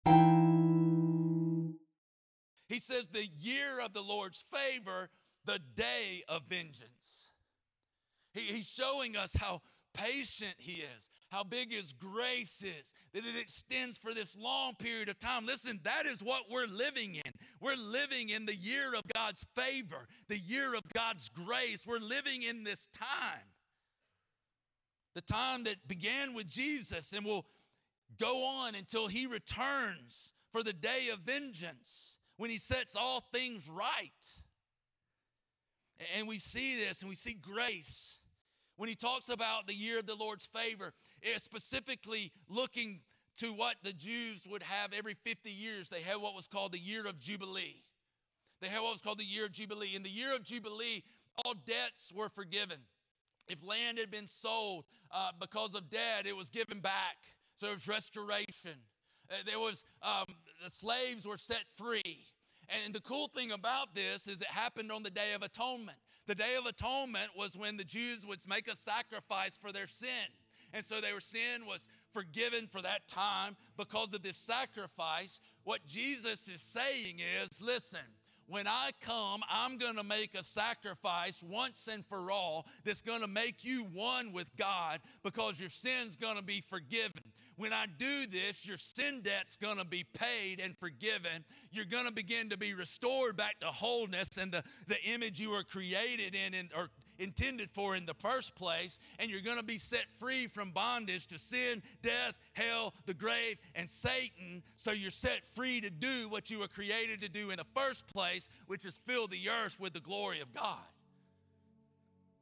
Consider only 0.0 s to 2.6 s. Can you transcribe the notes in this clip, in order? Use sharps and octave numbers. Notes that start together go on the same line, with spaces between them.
E3 D#4 E4 F5 G5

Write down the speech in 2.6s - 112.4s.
He says, the year of the Lord's favor, the day of vengeance. He, he's showing us how patient he is, how big his grace is, that it extends for this long period of time. Listen, that is what we're living in. We're living in the year of God's favor, the year of God's grace. We're living in this time. The time that began with Jesus and will go on until he returns for the day of vengeance when he sets all things right. And we see this and we see grace when he talks about the year of the Lord's favor, it's specifically looking to what the Jews would have every 50 years. They had what was called the year of Jubilee. They had what was called the year of Jubilee. In the year of Jubilee, all debts were forgiven. If land had been sold uh, because of debt, it was given back. So there was restoration. Uh, there was, um, the slaves were set free. And the cool thing about this is it happened on the Day of Atonement. The Day of Atonement was when the Jews would make a sacrifice for their sin. And so their sin was forgiven for that time because of this sacrifice. What Jesus is saying is listen, when I come, I'm going to make a sacrifice once and for all that's going to make you one with God because your sin's going to be forgiven. When I do this, your sin debt's going to be paid and forgiven. You're going to begin to be restored back to wholeness and the, the image you were created in, or intended for in the first place, and you're going to be set free from bondage to sin, death, hell, the grave, and Satan. So you're set free to do what you were created to do in the first place, which is fill the earth with the glory of God.